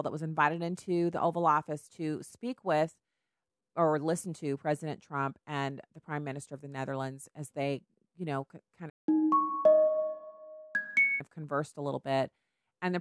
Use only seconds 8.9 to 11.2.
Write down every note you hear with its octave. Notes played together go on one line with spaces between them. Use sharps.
D#4
C#6
D#5
G#6
C#7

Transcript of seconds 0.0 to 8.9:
that was invited into the Oval Office to speak with or listen to President Trump and the Prime Minister of the Netherlands as they, you know, c- kind